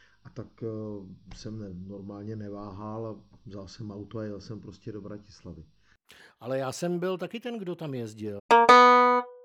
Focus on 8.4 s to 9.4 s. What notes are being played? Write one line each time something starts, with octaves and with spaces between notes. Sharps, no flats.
A#3
B3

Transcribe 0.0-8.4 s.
a tak jsem ne, normálně neváhal vzal jsem auto a jel jsem prostě do Bratislavy. Ale já jsem byl taky ten, kdo tam jezdil.